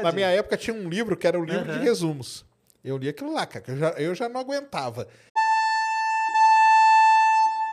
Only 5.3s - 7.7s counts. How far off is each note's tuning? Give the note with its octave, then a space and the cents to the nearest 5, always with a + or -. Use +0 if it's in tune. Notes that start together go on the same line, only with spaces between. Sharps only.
A5 +10
A5 +5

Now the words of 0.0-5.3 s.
Na minha época tinha um livro que era o livro de Aham. resumos. Eu li aquilo lá, cara. que Eu já, eu já não aguentava.